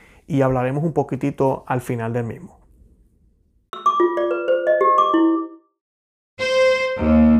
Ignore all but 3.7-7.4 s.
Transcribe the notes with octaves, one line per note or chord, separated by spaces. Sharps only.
E6
D6
F4
D5
B4
C5
D#5
G4
D6
E4
C5
D#2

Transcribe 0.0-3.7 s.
y hablaremos un poquitito al final del mismo.